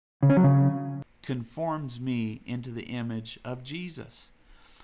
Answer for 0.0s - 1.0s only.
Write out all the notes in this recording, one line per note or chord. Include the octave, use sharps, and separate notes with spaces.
C#3
C#4
F#3
C#3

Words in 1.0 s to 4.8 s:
conforms me into the image of Jesus.